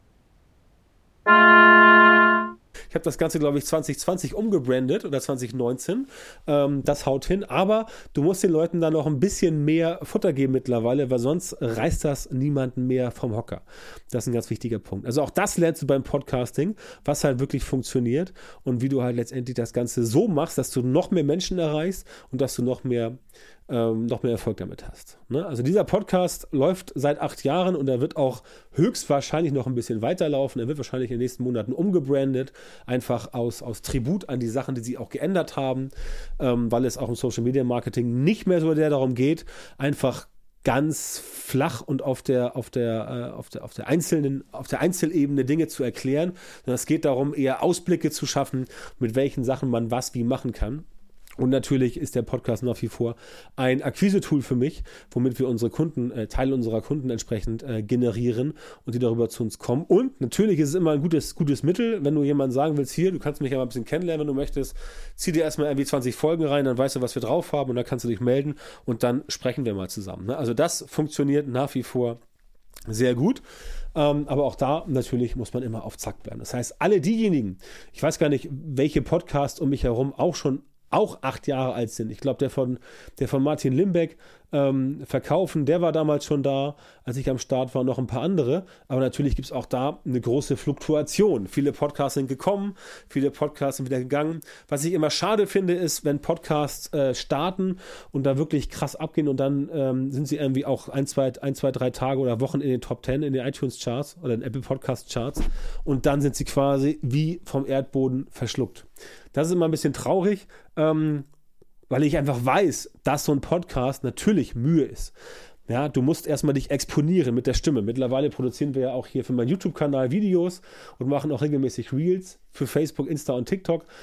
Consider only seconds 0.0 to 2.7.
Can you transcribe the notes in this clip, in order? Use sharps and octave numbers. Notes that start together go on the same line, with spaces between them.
G#3 A3 F4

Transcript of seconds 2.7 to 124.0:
Ich habe das Ganze, glaube ich, 2020 umgebrandet oder 2019. Ähm, das haut hin. Aber du musst den Leuten da noch ein bisschen mehr Futter geben mittlerweile, weil sonst reißt das niemanden mehr vom Hocker. Das ist ein ganz wichtiger Punkt. Also auch das lernst du beim Podcasting, was halt wirklich funktioniert und wie du halt letztendlich das Ganze so machst, dass du noch mehr Menschen erreichst und dass du noch mehr ähm, noch mehr Erfolg damit hast. Ne? Also dieser Podcast läuft seit acht Jahren und er wird auch höchstwahrscheinlich noch ein bisschen weiterlaufen. Er wird wahrscheinlich in den nächsten Monaten umgebrandet, einfach aus, aus Tribut an die Sachen, die sie auch geändert haben, ähm, weil es auch im Social Media Marketing nicht mehr so sehr darum geht, einfach ganz flach und auf der auf der äh, auf der auf der einzelnen auf der Einzelebene Dinge zu erklären, sondern es geht darum eher Ausblicke zu schaffen, mit welchen Sachen man was wie machen kann. Und natürlich ist der Podcast nach wie vor ein Akquise-Tool für mich, womit wir unsere Kunden, äh, Teile unserer Kunden entsprechend äh, generieren und die darüber zu uns kommen. Und natürlich ist es immer ein gutes, gutes Mittel, wenn du jemandem sagen willst, hier, du kannst mich ja mal ein bisschen kennenlernen, wenn du möchtest, zieh dir erstmal irgendwie 20 Folgen rein, dann weißt du, was wir drauf haben und dann kannst du dich melden und dann sprechen wir mal zusammen. Ne? Also das funktioniert nach wie vor sehr gut. Ähm, aber auch da natürlich muss man immer auf Zack bleiben. Das heißt, alle diejenigen, ich weiß gar nicht, welche Podcasts um mich herum auch schon auch acht Jahre alt sind. Ich glaube, der von, der von Martin Limbeck ähm, verkaufen, der war damals schon da, als ich am Start war, noch ein paar andere. Aber natürlich gibt es auch da eine große Fluktuation. Viele Podcasts sind gekommen, viele Podcasts sind wieder gegangen. Was ich immer schade finde, ist, wenn Podcasts äh, starten und da wirklich krass abgehen und dann ähm, sind sie irgendwie auch ein zwei, ein, zwei, drei Tage oder Wochen in den Top Ten, in den iTunes Charts oder in Apple Podcast Charts und dann sind sie quasi wie vom Erdboden verschluckt. Das ist immer ein bisschen traurig, ähm, weil ich einfach weiß, dass so ein Podcast natürlich Mühe ist. Ja, du musst erstmal dich exponieren mit der Stimme. Mittlerweile produzieren wir ja auch hier für meinen YouTube-Kanal Videos und machen auch regelmäßig Reels für Facebook, Insta und TikTok.